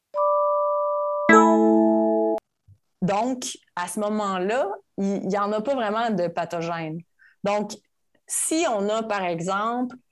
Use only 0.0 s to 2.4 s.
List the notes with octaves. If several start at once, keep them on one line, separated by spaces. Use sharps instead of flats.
D5 B5 D6
A3 E4 A4 E5 G#5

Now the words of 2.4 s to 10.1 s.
donc, à ce moment-là, il n'y en a pas vraiment de pathogènes. Donc, si on a, par exemple,